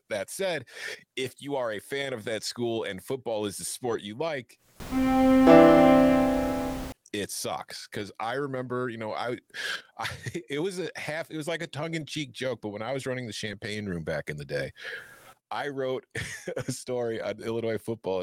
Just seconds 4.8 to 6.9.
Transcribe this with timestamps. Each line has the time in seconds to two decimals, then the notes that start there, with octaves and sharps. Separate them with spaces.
4.93 C4
5.47 E3 D4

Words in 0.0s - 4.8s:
That said, if you are a fan of that school and football is the sport you like,